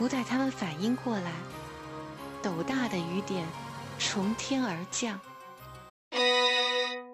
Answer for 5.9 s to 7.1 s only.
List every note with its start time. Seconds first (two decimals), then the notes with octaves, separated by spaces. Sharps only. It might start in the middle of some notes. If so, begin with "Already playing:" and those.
6.14 B3 B4 D#6 A#6 B6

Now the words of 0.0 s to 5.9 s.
不待他们反应过来，斗大的雨点从天而降。